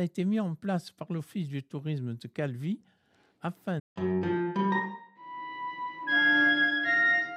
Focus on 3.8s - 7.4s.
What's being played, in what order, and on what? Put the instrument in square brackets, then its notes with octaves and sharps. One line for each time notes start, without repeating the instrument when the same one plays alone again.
[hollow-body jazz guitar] F#2
F3
G3
A#5
[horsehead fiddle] B5
[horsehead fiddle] D4 F5 [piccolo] G#6
[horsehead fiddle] F5 [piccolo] A#6